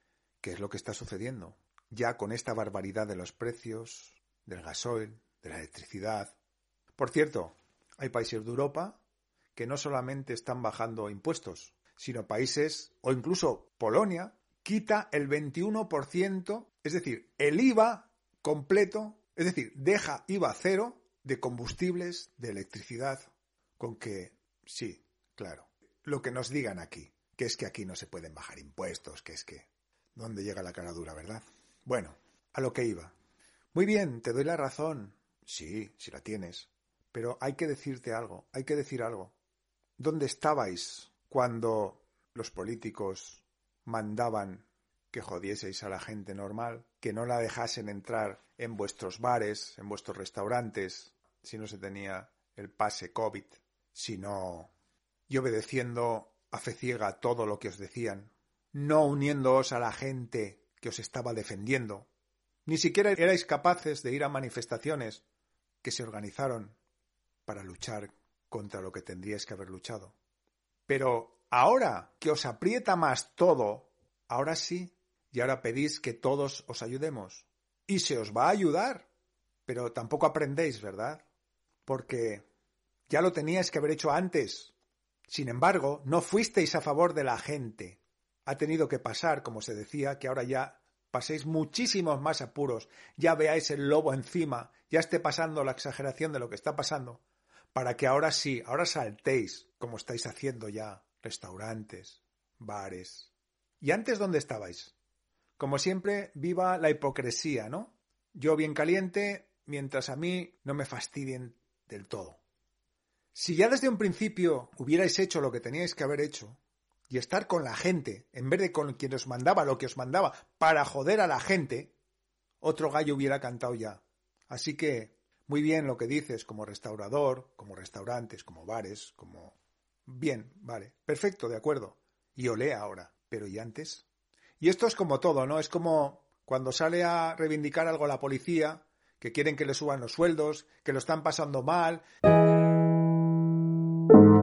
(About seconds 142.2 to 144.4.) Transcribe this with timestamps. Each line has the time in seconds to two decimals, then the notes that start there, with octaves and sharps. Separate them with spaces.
142.24 E3 G#4 D#5
144.10 G#2 A4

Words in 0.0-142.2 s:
que es lo que está sucediendo, ya con esta barbaridad de los precios, del gasoil, de la electricidad. Por cierto, hay países de Europa que no solamente están bajando impuestos, sino países, o incluso Polonia, quita el 21%, es decir, el IVA completo, es decir, deja IVA cero de combustibles, de electricidad, con que, sí, claro, lo que nos digan aquí, que es que aquí no se pueden bajar impuestos, que es que, ¿dónde llega la cara dura, verdad? Bueno, a lo que iba. Muy bien, te doy la razón. Sí, si la tienes. Pero hay que decirte algo, hay que decir algo. ¿Dónde estabais cuando los políticos mandaban que jodieseis a la gente normal, que no la dejasen entrar en vuestros bares, en vuestros restaurantes, si no se tenía el pase COVID, sino y obedeciendo a fe ciega todo lo que os decían, no uniéndoos a la gente que os estaba defendiendo. Ni siquiera erais capaces de ir a manifestaciones que se organizaron para luchar contra lo que tendríais que haber luchado. Pero ahora que os aprieta más todo, ahora sí, y ahora pedís que todos os ayudemos. Y se os va a ayudar. Pero tampoco aprendéis, ¿verdad? Porque ya lo teníais que haber hecho antes. Sin embargo, no fuisteis a favor de la gente. Ha tenido que pasar, como se decía, que ahora ya paséis muchísimos más apuros, ya veáis el lobo encima, ya esté pasando la exageración de lo que está pasando, para que ahora sí, ahora saltéis, como estáis haciendo ya, restaurantes, bares. ¿Y antes dónde estabais? Como siempre, viva la hipocresía, ¿no? Yo bien caliente, mientras a mí no me fastidien del todo. Si ya desde un principio hubierais hecho lo que teníais que haber hecho, y estar con la gente, en vez de con quien os mandaba lo que os mandaba, para joder a la gente, otro gallo hubiera cantado ya. Así que, muy bien lo que dices como restaurador, como restaurantes, como bares, como... Bien, vale, perfecto, de acuerdo. Y olé ahora. Pero ¿y antes? Y esto es como todo, ¿no? Es como cuando sale a reivindicar algo la policía, que quieren que le suban los sueldos, que lo están pasando mal,